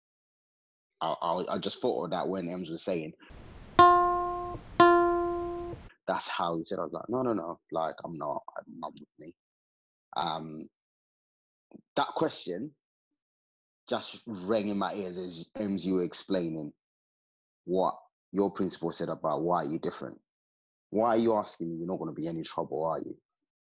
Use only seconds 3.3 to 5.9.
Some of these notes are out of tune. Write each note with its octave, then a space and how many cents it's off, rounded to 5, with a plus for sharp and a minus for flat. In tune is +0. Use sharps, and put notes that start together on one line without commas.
F4 +20
F4 -10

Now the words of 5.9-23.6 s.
that's how he said. I was like, "No, no, no, like I'm not. I'm not with me." Um, that question just rang in my ears as Ems you were explaining what your principal said about why are you're different. Why are you asking me? You're not going to be any trouble, are you?